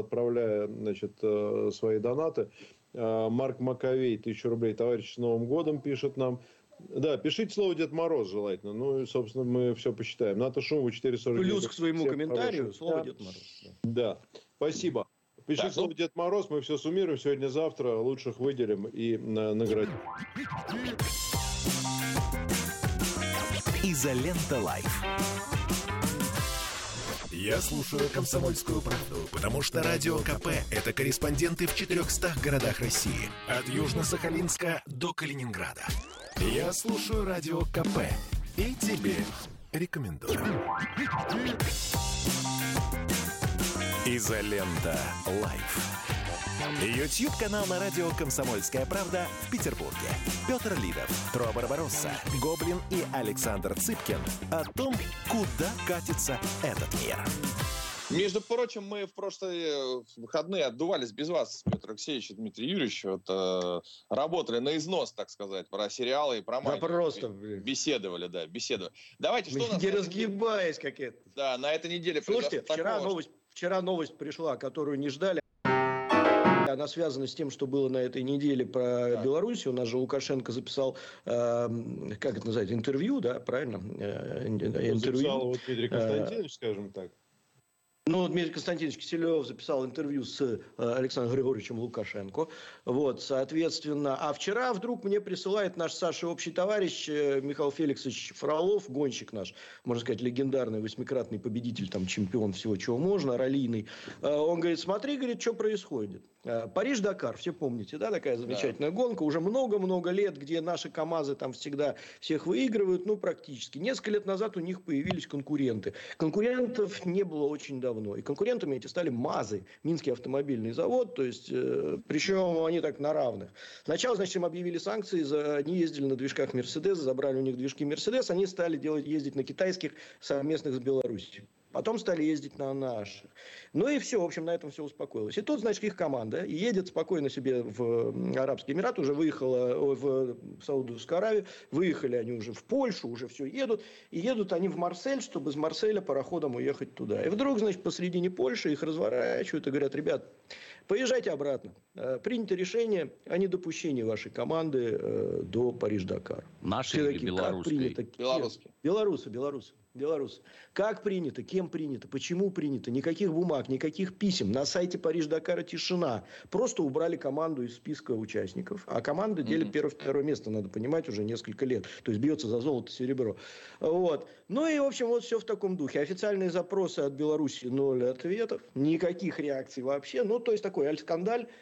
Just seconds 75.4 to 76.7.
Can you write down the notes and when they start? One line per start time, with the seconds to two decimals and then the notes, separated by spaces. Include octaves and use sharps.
75.65 C3 G4
76.09 G#2 B3 E4 D#5 A5 C#6
76.24 D#4 E4 F#4 G#4 A#4 C5
76.44 A#2 C#3 F#3 G#3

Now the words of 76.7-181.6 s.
Она связана с тем, что было на этой неделе про да. Беларусь. У нас же Лукашенко записал, э, как это называется, интервью, да, правильно? Э, интервью. Записал вот Дмитрий Константинович, э, скажем так. Ну, Дмитрий Константинович Киселев записал интервью с э, Александром Григорьевичем Лукашенко. Вот, соответственно. А вчера вдруг мне присылает наш Саша общий товарищ э, Михаил Феликсович Фролов, гонщик наш, можно сказать, легендарный восьмикратный победитель, там, чемпион всего, чего можно, раллийный. Э, он говорит, смотри, говорит, что происходит. Париж-Дакар, все помните, да, такая замечательная да. гонка. Уже много-много лет, где наши КАМАЗы там всегда всех выигрывают, ну, практически. Несколько лет назад у них появились конкуренты. Конкурентов не было очень давно давно. И конкурентами эти стали МАЗы, Минский автомобильный завод, то есть, э, причем они так на равных. Сначала, значит, им объявили санкции, за, они ездили на движках Мерседес, забрали у них движки Мерседес, они стали делать, ездить на китайских совместных с Беларусью. Потом стали ездить на наших. Ну и все, в общем, на этом все успокоилось. И тут, значит, их команда едет спокойно себе в Арабский Эмират, уже выехала в Саудовскую Аравию, выехали они уже в Польшу, уже все едут. И едут они в Марсель, чтобы из Марселя пароходом уехать туда. И вдруг, значит, посредине Польши их разворачивают и говорят, ребят, поезжайте обратно. Э, принято решение о недопущении вашей команды э, до Париж-Дакар. Наши или белорусской? Белорусские. Белорусы, белорусы. Белорус. Как принято, кем принято, почему принято, никаких бумаг, никаких писем. На сайте Париж-Дакара тишина. Просто убрали команду из списка участников. А команда делит mm-hmm. первое-второе место, надо понимать, уже несколько лет. То есть бьется за золото, серебро. Вот. Ну и, в общем, вот все в таком духе. Официальные запросы от Беларуси ноль ответов. Никаких реакций вообще. Ну, то есть такой альскандаль